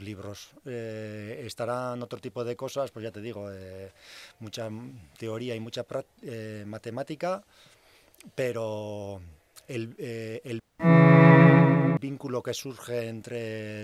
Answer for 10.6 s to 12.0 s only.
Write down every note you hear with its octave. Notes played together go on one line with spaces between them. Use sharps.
C#3 E3